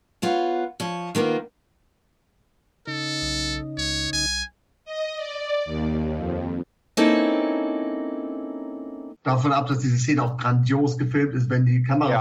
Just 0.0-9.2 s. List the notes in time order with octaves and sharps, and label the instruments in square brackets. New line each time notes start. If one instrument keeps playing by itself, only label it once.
[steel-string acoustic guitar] B3 F4 C#5 F#5
F3 C#5
D#3 A#3 B3 F4
[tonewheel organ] C#3 D#4 [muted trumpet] A4
[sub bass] B1
[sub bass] C#2 [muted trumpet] C#5
[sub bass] B1 [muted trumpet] G#5
[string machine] D#5
D5
D#2
F2
[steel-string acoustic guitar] A#3 C4 C#4 D#4 E4 A4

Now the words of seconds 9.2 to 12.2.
Davon ab, dass diese Szene auch grandios gefilmt ist, wenn die Kamera ja.